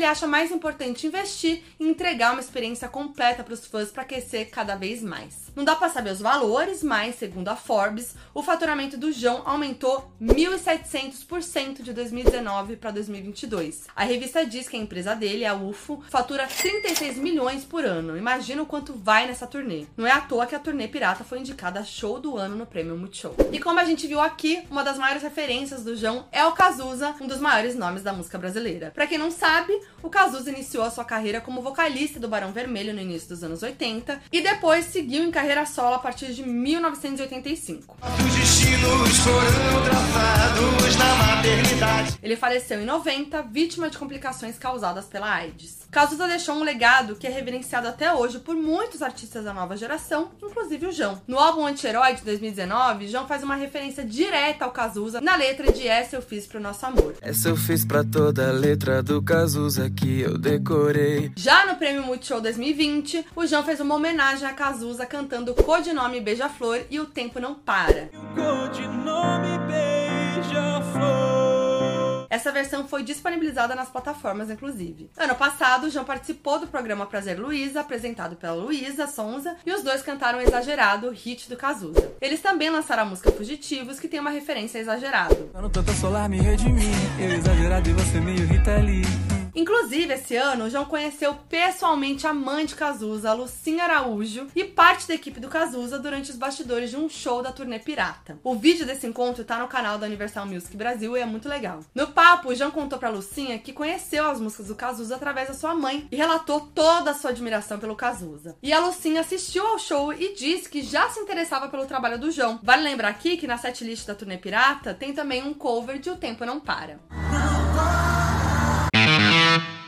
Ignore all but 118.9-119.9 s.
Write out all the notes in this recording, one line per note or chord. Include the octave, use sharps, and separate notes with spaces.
A2
D#3
G#2
E3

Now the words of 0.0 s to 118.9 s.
acha mais importante investir e entregar uma experiência completa completa para os fãs para aquecer cada vez mais. Não dá para saber os valores, mas segundo a Forbes, o faturamento do João aumentou 1.700% de 2019 para 2022. A revista diz que a empresa dele, a UFO, fatura 36 milhões por ano. Imagina o quanto vai nessa turnê. Não é à toa que a turnê pirata foi indicada show do ano no Prêmio Multishow. E como a gente viu aqui, uma das maiores referências do João é o Cazuza, um dos maiores nomes da música brasileira. Para quem não sabe, o Cazuza iniciou a sua carreira como vocalista do Barão Vermelho no início dos anos 80 e depois seguiu em carreira solo a partir de 1985. Os destinos foram traçados na maternidade. Ele faleceu em 90, vítima de complicações causadas pela AIDS. Cazuza deixou um legado que é reverenciado até hoje por muitos artistas da nova geração, inclusive o João. No álbum Anti-Herói de 2019, João faz uma referência direta ao Cazuza na letra de Essa Eu Fiz Pro Nosso Amor. Essa eu fiz pra toda a letra do Cazuza que eu decorei. Já no Prêmio Multishow 2020, o João fez uma homenagem a Cazuza cantando o codinome Beija-Flor e O Tempo Não Para. O codinome Beija-Flor. Essa versão foi disponibilizada nas plataformas, inclusive. Ano passado, o João participou do programa Prazer Luiza, apresentado pela Luísa Sonza, e os dois cantaram Exagerado, hit do Cazuza. Eles também lançaram a música Fugitivos, que tem uma referência a Exagerado. Eu não tanta solar me redimir. Eu exagerado e você meio Rita Lee. Inclusive, esse ano, o João conheceu pessoalmente a mãe de Cazuza, Lucinha Araújo, e parte da equipe do Cazuza durante os bastidores de um show da turnê Pirata. O vídeo desse encontro tá no canal da Universal Music Brasil e é muito legal. No papo, o João contou pra Lucinha que conheceu as músicas do Cazuza através da sua mãe e relatou toda a sua admiração pelo Cazuza. E a Lucinha assistiu ao show e disse que já se interessava pelo trabalho do João. Vale lembrar aqui que na setlist da turnê Pirata tem também um cover de O Tempo Não Para.